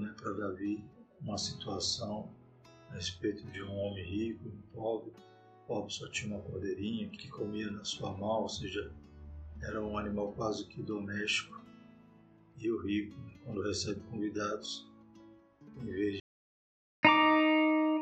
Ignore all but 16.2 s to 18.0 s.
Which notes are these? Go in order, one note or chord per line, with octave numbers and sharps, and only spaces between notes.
D#4 A#5 D6